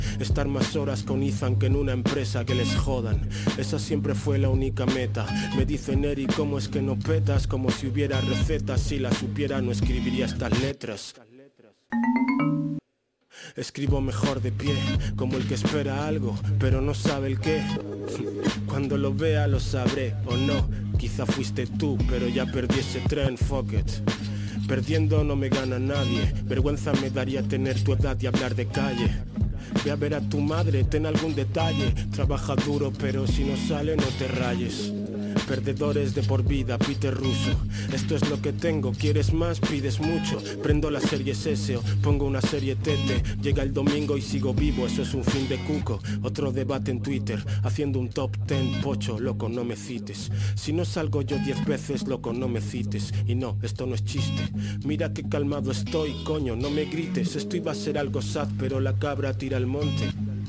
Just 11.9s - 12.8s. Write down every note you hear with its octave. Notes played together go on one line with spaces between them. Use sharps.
A#3
B3
C4
C#4
D#3 D4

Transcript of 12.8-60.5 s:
Escribo mejor de pie, como el que espera algo, pero no sabe el qué. Cuando lo vea lo sabré o no. Quizá fuiste tú, pero ya perdí ese tren, fuck it. Perdiendo no me gana nadie. Vergüenza me daría tener tu edad y hablar de calle. Ve a ver a tu madre, ten algún detalle. Trabaja duro, pero si no sale no te rayes. Perdedores de por vida, Peter Russo. Esto es lo que tengo, quieres más, pides mucho. Prendo la serie S pongo una serie Tete. Llega el domingo y sigo vivo, eso es un fin de cuco. Otro debate en Twitter, haciendo un top ten, pocho, loco, no me cites. Si no salgo yo diez veces, loco, no me cites. Y no, esto no es chiste. Mira que calmado estoy, coño, no me grites. Esto iba a ser algo sad, pero la cabra tira al monte.